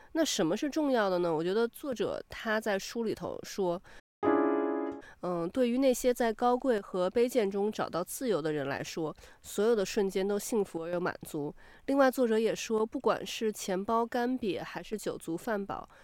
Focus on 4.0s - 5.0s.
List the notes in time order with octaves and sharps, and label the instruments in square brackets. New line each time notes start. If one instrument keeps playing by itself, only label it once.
[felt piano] C#4 D4 E4 F4 G#4